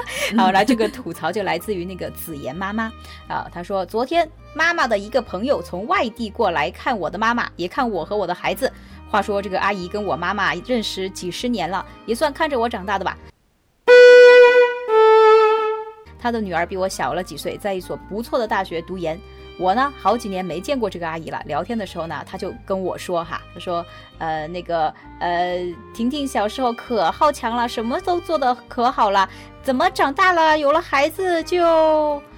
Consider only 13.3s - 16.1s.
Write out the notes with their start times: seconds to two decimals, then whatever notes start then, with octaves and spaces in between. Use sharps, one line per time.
13.88 B4
14.90 A4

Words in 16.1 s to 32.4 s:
她的女儿比我小了几岁，在一所不错的大学读研。我呢，好几年没见过这个阿姨了。聊天的时候呢，她就跟我说哈，她说，呃，那个，呃，婷婷小时候可好强了，什么都做得可好了，怎么长大了有了孩子就……